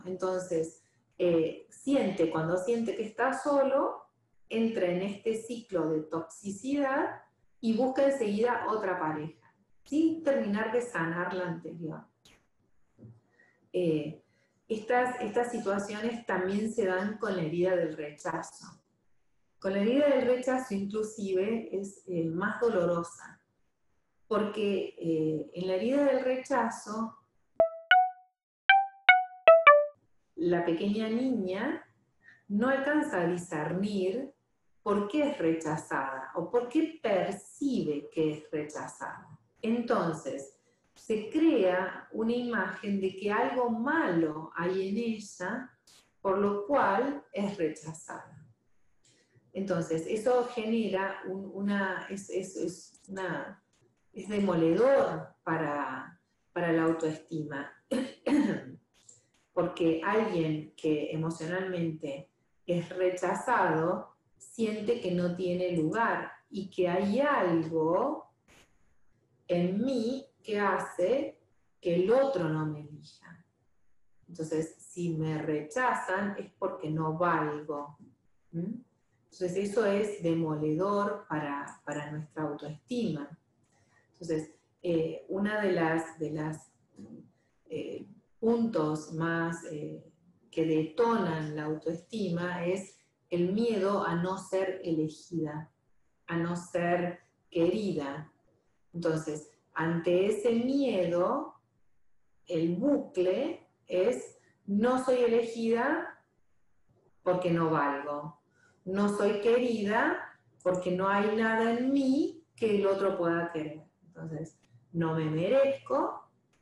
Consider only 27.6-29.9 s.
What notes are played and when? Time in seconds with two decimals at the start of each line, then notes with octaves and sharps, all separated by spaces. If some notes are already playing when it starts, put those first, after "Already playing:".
Already playing: E5
27.91 F#5
28.69 G5
29.09 F#5
29.48 E5
29.67 D5